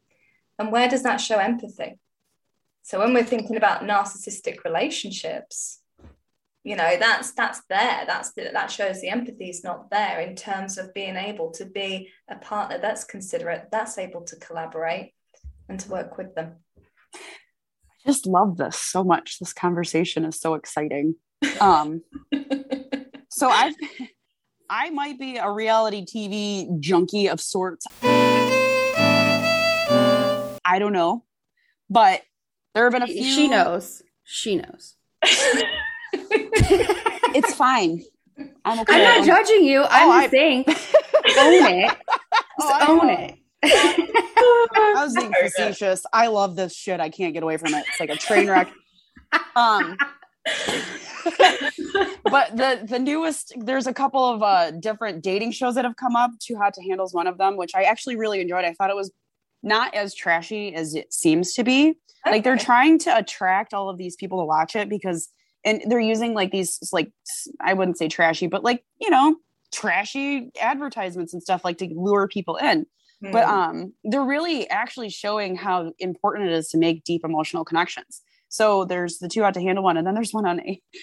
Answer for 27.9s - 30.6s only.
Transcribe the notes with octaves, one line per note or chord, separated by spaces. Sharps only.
B2 A3 D4 B4
C5
A2 E3 G#3 B3 D4 E5
E5
B2 G#3 C4 D5